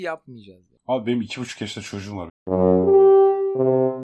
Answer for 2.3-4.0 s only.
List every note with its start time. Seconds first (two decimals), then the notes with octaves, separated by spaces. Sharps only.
2.47 F#2
2.84 G4
3.56 C3